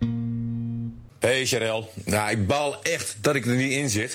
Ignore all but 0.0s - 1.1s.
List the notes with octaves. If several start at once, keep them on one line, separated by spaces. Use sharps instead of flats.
A#2 A#3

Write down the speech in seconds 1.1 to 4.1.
Hey Charel, nou ik baal echt dat ik er niet in zit.